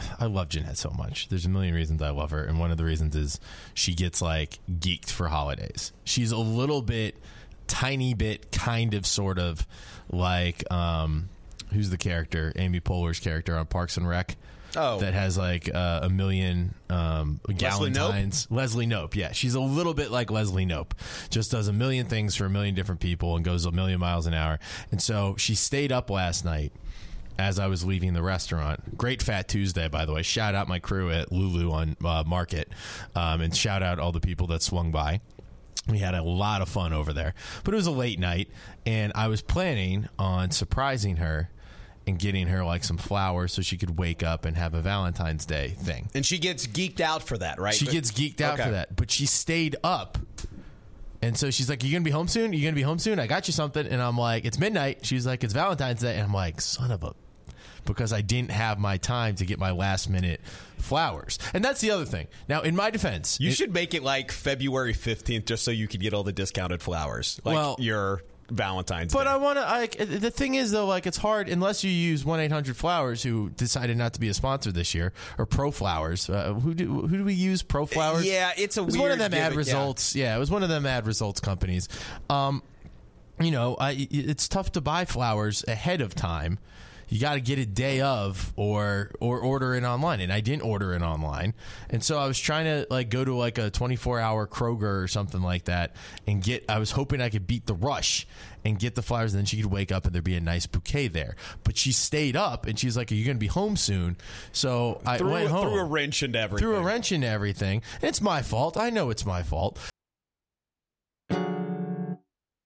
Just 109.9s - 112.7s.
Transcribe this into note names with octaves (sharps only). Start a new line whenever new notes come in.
D3 F3 F#3 G#4